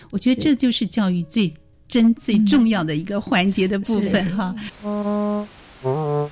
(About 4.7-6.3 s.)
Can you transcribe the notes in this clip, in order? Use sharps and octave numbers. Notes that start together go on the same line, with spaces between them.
G#3
G#3
C3
D#3
D3